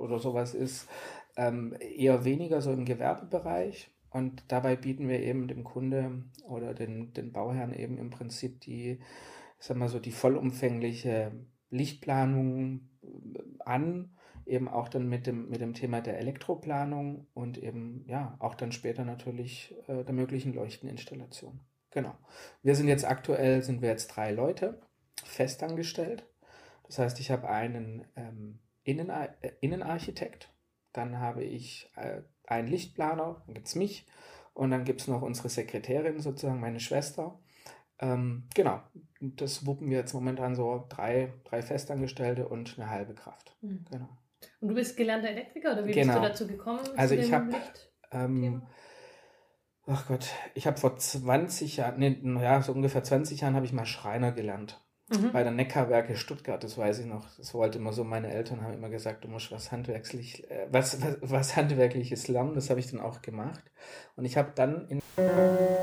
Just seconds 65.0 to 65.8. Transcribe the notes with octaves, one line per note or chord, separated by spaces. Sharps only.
F#3
F3
F#3